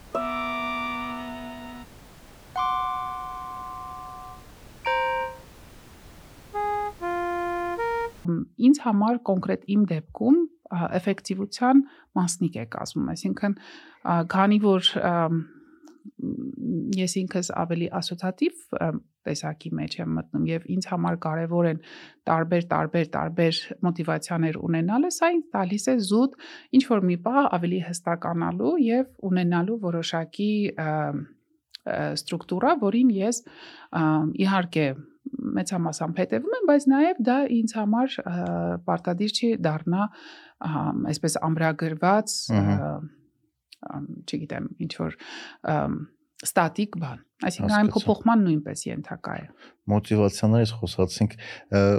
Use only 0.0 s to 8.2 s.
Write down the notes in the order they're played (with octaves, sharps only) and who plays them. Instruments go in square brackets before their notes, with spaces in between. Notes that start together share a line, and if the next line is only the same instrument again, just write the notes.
[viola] B3 A#5 [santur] E5 [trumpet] D6
[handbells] F#5 C6 D6
C5 A#5 D7
[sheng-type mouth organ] G#4
F4
A#4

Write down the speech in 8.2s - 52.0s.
ինձ համար կոնկրետ իմ դեպքում էֆեկտիվության մասնիկ է կազմում այսինքն քանի որ ըմ, ես ինքս ավելի ասոցիատիվ տեսակի մեջ եմ մտնում եւ ինձ համար կարեւոր են տարբեր տարբեր տարբեր մոտիվացիաներ ունենալը, սա ինձ տալիս է զուտ ինչ որ մի բա ավելի հստականալու եւ ունենալու որոշակի ստրուկտուրա, որին ես իհարկե մեծամասամբ հետևում եմ, բայց նաև դա ինձ համար պարտադիր չի դառնա այսպես ամրագրված ամ, չգիտեմ, ինչ որ ստատիկ բան։ Այսինքն այն փոփոխման նույնպես ենթակա է։ մոտիվացիաներից խոսացինք